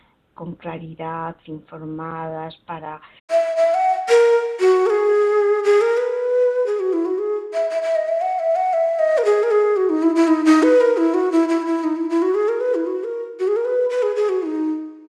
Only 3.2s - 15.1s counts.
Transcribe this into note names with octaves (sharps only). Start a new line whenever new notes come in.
E5
E5
F#5
A#4
F#4
A#4
G#4
G#4
A#4
B4
G#4
F#4
E4
F#4
G#4
E5
E5
E5
D#5
E5
F#5
E5
F#5
E5
D#5
A#4
G#4
A#4
G#4
F#4
D#4
E4
E4
D#4
D#4
B4
A#4
E4
F#4
E4
E4
E4
D#4
E4
E4
F#4
G#4
A#4
B4
E4
F#4
A#4
F#4
G#4
A#4
B4
B4
G#4
G#4
F#4
E4
D#4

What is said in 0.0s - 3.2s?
con claridad, informadas, para